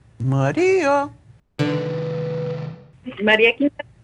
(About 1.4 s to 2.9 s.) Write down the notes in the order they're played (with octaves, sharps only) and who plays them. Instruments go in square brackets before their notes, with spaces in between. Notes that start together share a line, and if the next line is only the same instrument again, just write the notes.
[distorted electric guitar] C2 D#3 [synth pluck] D3 [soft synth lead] B4